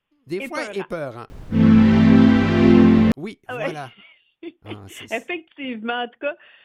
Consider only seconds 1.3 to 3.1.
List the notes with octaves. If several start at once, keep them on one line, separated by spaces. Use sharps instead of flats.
G2 E3 A3 C4
G4
F4
G2 F3 A3 C4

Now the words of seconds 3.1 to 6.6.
Oui, voilà. Ah, Effectivement, en tout cas,